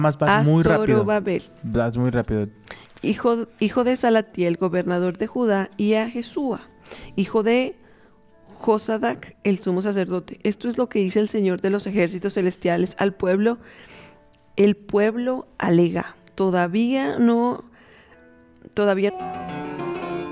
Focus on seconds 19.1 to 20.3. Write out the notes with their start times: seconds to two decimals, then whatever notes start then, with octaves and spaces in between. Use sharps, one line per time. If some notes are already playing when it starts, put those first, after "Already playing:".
Already playing: F#4
19.19 F2
19.34 F2
19.49 D3
19.65 F#3
19.79 F2 F4
19.94 F2 F#4
20.02 F4
20.10 D3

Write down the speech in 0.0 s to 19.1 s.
más vas a muy rápido. Vas muy rápido. hijo, hijo de Salatiel, gobernador de Judá, y a Jesúa, hijo de Josadac, el sumo sacerdote. Esto es lo que dice el Señor de los ejércitos celestiales al pueblo. El pueblo alega, todavía no, todavía